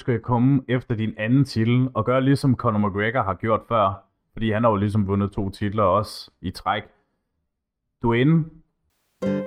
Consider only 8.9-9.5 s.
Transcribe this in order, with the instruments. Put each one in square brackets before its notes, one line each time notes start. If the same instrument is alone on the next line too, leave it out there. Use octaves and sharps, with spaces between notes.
[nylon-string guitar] D3 G3 C5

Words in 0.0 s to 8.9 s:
skal komme efter din anden titel, og gøre ligesom Conor McGregor har gjort før. Fordi han har jo ligesom vundet to titler også i træk. Du er inde,